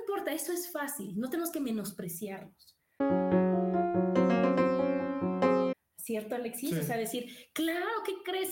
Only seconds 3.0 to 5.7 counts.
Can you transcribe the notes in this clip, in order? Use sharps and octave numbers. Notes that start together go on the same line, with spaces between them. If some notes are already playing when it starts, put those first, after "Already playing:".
Already playing: C#4 G#4
F#3
F#3
F4
F4
F#3
F#3 C4
A#3
C#4
C4
F#3 C4
C#4
C#4
F#3
C4 G#4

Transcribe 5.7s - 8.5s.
¿Cierto, Alexis? O sea, decir, claro, ¿qué crees?